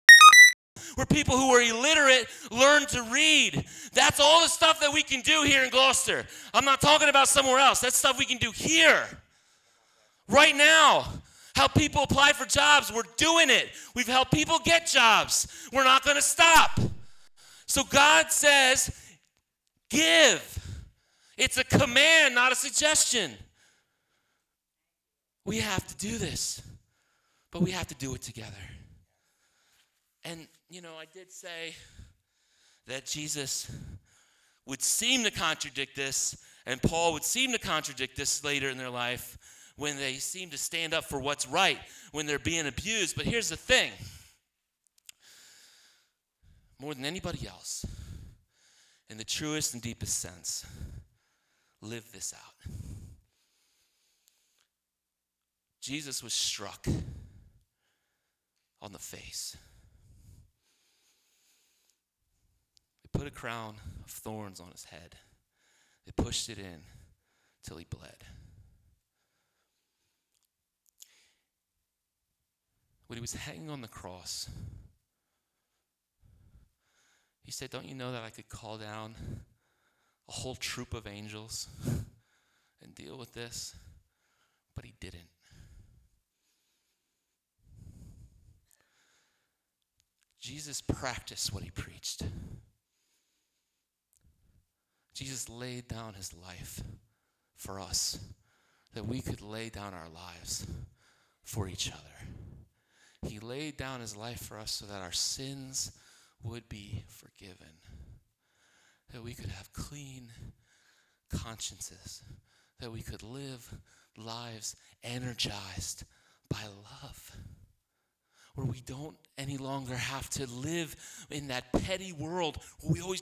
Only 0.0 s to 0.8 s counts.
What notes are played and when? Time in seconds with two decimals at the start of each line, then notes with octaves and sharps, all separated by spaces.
0.09 A#6
0.21 D#6
0.33 B6